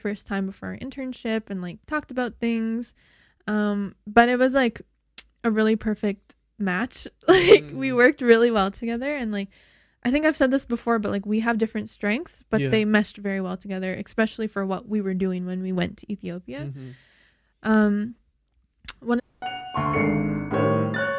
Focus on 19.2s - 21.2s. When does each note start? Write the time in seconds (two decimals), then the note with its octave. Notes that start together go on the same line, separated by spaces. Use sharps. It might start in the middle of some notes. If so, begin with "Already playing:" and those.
19.42 F#5 F7
19.74 D2 C6 C#6
19.94 G#1 G#2 D4 A4 C7 C#7
20.51 A2 D#3 G3 C5 C#5
20.94 C#5 F#6 A6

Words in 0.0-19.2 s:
first time before our internship and like talked about things. Um, but it was like a really perfect match. Like we Mm. worked really well together and like I think I've said this before, but like we have different strengths, but Yeah. they meshed very well together, especially for what we were doing when we went to Ethiopia. Mhm. Um, one